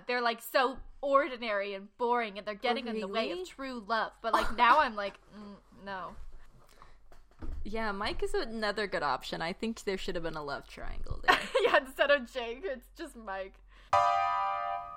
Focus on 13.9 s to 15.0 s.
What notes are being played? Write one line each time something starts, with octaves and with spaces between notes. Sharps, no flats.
D5 F5 G5 B5 D6 D#6